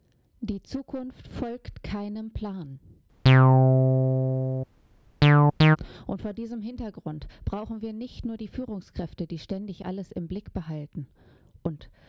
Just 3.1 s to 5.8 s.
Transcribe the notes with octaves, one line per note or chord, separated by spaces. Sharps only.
C3
D3
D#3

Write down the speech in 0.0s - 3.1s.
Die Zukunft folgt keinem Plan.